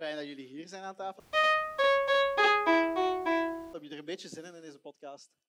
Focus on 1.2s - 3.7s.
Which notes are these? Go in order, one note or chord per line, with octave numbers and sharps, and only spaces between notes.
D#5
C#5
C#5
G#4
E4
F#4
E4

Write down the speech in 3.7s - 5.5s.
Heb je er een beetje zin in in deze podcast?